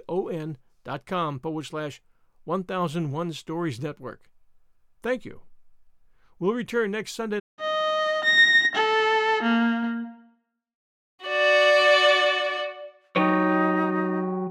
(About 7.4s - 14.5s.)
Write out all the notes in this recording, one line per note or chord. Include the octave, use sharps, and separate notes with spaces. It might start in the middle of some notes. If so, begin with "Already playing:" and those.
D#5
A#6
A4
A#3
F#4 D5
F#3 D#4 G4 C#5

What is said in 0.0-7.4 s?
O N dot com forward slash 1001 Stories Network. Thank you. We'll return next Sunday